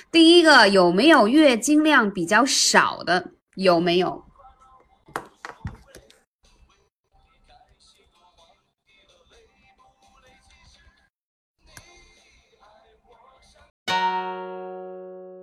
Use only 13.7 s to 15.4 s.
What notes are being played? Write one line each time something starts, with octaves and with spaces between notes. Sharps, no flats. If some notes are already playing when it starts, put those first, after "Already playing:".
F#3 A#4 F#5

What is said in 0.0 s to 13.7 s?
第一个，有没有月经量比较少的？有没有？